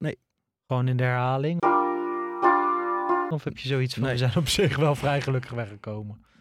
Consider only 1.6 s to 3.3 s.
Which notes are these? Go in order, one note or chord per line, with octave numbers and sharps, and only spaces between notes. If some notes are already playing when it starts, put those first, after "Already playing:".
G3 D4 F4 A#4
G3 D4 F4
F4